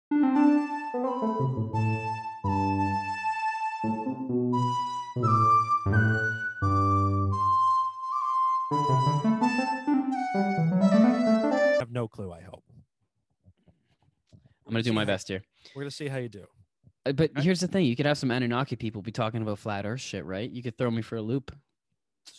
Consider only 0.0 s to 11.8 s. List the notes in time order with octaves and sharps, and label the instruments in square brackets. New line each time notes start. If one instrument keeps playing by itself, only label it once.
[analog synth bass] D4
C4
[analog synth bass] D4 [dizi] A5
[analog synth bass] B3
[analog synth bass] C4 [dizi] C6
[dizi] B5
[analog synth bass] A3
C3
A2
[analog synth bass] A2 [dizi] A5
[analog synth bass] G2 [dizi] A5 B5
[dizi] A5
[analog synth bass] A2
C3
B2
[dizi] B5
[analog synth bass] B2
[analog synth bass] A2 [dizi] E6
[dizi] D6
[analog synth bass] G2
[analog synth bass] A2 [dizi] G6
[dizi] F#6
[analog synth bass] G2 [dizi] D6
[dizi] C6
C6
D6
C6
[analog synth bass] D3 [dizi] B5
[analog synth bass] C3
D3
A3
[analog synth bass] B3 [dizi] A5
[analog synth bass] C4
D4
C4
[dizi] G5
F#5
[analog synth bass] G3
E3
F#3
[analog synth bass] G3 [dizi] E5
[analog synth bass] A3 [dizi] D5
[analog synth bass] B3 [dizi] F#5
[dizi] E5
[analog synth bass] A3
D4
[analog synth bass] C4 [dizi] D5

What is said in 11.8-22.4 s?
have no clue. I hope. I'm gonna do my best here. We're going to see how you do. Uh, But here's the thing: you could have some Anunnaki people be talking about flat Earth shit, right? You could throw me for a loop. It's